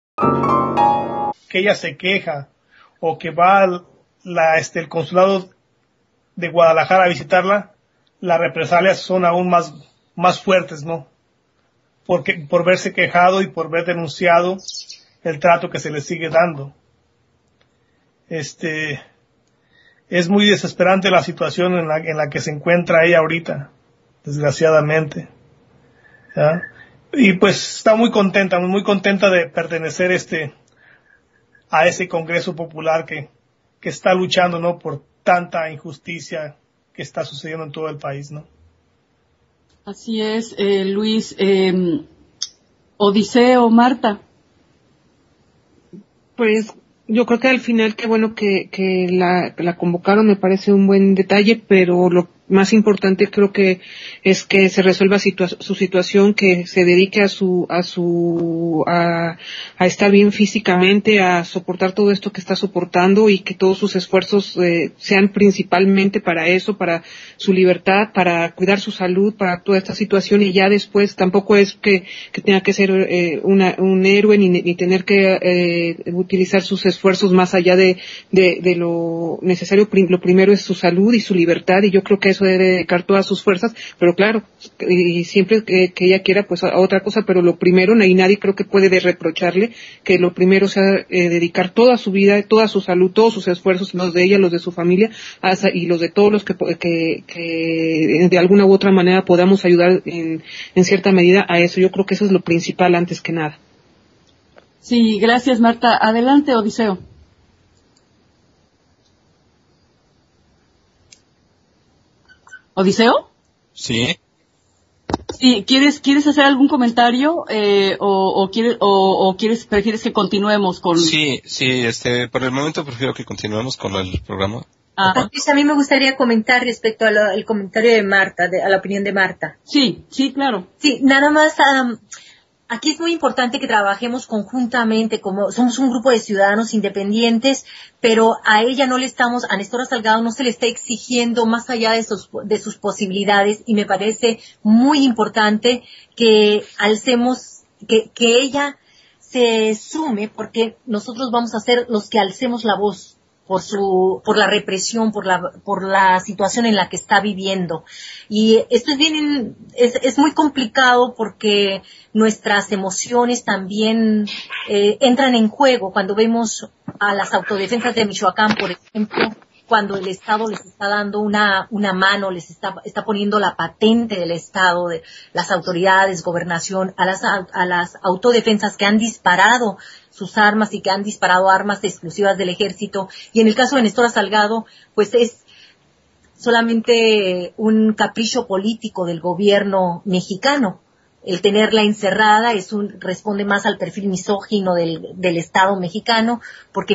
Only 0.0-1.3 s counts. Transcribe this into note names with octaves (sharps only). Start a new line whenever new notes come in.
D#6
F2 C#3 F#3 A#3 D6 E6
C#6
C6 D6
G#5 A#5